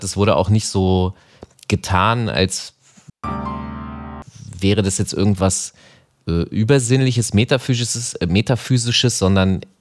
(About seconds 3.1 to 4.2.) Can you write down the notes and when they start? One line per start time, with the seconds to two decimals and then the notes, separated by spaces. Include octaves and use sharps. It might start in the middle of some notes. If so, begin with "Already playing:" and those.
3.24 D2 C3 G3 D6
3.45 C6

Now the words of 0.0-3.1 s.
Es wurde auch nicht so getan, als